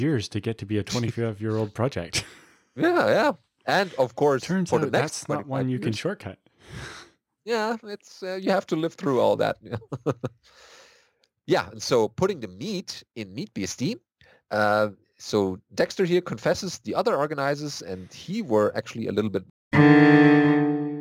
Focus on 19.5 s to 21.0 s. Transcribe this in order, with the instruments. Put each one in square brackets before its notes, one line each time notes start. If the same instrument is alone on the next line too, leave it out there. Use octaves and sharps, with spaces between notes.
[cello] D3 D#3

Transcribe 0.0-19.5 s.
years to get to be a 25-year-old project. yeah, yeah. And of course, turns out that's not one you years, can shortcut. Yeah, it's uh, you have to live through all that. yeah, and so putting the meat in MeetBSD, uh, so Dexter here confesses the other organizers and he were actually a little bit